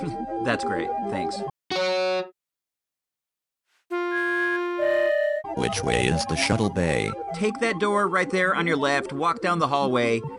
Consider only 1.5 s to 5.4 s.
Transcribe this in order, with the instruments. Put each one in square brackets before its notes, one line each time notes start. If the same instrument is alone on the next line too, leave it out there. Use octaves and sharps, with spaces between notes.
[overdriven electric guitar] F#4 C#5
[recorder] F4
[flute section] G#6
D5 D#5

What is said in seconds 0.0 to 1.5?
That's great. Thanks.